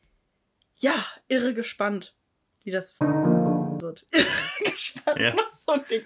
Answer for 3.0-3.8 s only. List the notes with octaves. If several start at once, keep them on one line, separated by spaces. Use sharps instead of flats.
D3 D#4
F3 A#3
D3